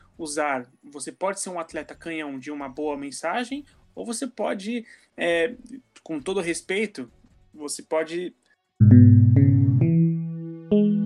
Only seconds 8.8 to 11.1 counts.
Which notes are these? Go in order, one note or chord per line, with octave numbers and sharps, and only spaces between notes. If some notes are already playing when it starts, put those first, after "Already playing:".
Already playing: G#2 B2
B2
C#3
E3
G#3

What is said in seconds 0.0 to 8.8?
usar, você pode ser um atleta canhão de uma boa mensagem, ou você pode, é, com todo respeito, você pode